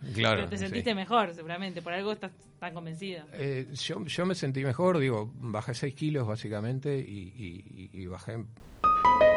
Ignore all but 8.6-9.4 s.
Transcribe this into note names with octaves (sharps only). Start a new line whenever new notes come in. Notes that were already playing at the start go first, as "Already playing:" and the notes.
D#6
B5
D#5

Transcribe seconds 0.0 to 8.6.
Claro, Pero te sí. sentiste mejor, seguramente, por algo estás tan convencido. Eh, yo, yo me sentí mejor, digo, bajé 6 kilos básicamente y, y- y bajé